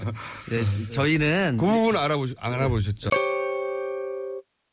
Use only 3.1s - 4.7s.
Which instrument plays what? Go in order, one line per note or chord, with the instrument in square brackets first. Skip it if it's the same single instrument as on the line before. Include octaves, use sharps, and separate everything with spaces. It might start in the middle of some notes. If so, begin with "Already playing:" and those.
[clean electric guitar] G4 C5 C#5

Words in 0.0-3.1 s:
네, 저희는 그 부분 알아보시, 알아보셨죠?